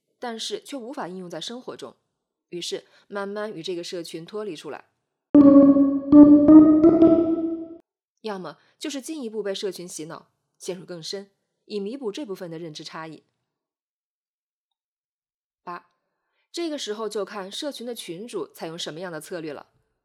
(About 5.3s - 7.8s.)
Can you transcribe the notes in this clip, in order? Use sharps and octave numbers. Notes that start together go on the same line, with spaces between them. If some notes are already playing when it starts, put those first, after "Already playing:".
D4
C#4
D4
D#4
E4
E4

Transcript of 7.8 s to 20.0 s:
要么就是进一步被社群洗脑，陷入更深，以弥补这部分的认知差异。八，这个时候就看社群的群主采用什么样的策略了。